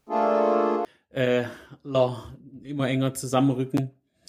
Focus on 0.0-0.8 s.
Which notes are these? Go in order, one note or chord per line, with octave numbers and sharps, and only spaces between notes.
A3 A#3 D4 F4 G#4 A4